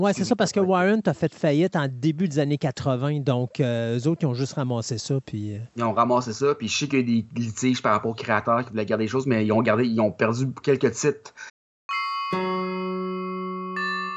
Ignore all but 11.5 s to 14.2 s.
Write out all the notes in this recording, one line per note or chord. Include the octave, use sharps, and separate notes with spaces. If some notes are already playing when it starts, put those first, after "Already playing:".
C#6 E6 C7
F#3
D6 A6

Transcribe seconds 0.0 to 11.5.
Oui, c'est ça, parce que Warren a fait faillite en début des années 80, donc euh, eux autres, ils ont juste ramassé ça. Puis, euh, Ils ont ramassé ça, puis je sais qu'il y a des litiges par rapport aux créateurs qui voulaient garder des choses, mais ils ont gardé, ils ont perdu quelques titres